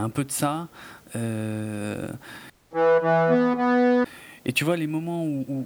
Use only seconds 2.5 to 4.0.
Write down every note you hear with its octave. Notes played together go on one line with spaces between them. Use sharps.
E3
E3
B3
B3